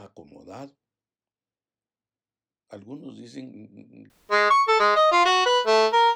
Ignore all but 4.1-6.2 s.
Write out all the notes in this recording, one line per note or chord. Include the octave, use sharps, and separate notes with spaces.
G#3
C#6
A4
G#3
D#5
F4
F#4
B4
A3
A#4